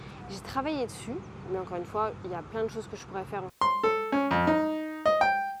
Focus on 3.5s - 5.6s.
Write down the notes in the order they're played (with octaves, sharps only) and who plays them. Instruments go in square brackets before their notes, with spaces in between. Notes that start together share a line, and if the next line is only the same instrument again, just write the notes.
[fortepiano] C6
A4
C#4
F2
D#4
D#5
G5